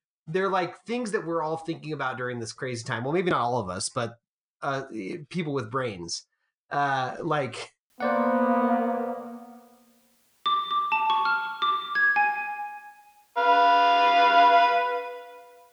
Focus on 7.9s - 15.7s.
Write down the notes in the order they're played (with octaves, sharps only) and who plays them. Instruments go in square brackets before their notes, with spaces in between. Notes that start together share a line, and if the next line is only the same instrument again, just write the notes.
[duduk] A#3 [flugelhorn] B3 [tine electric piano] C5 D5 F#5
[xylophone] D6
D6
A5
C#6
F6
D6
G#6
G#5
[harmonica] B4 F5